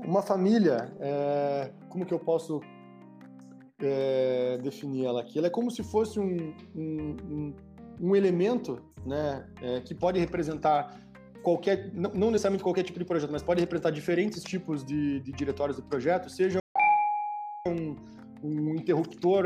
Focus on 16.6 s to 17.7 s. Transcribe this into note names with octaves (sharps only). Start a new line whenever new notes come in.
G5 G#5 D7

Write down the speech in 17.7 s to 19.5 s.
um, um interruptor